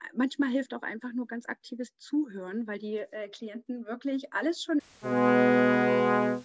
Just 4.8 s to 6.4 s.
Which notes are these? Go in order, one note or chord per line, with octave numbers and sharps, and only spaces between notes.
B2 G#3 B3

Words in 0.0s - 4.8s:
manchmal hilft auch einfach nur ganz aktives Zuhören, weil die äh, Klienten wirklich alles schon